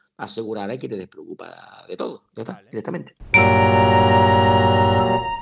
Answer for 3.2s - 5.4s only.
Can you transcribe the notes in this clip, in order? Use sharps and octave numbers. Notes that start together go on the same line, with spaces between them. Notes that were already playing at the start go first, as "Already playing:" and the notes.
G2 A#2 F#3 G3 A#5 E6 D7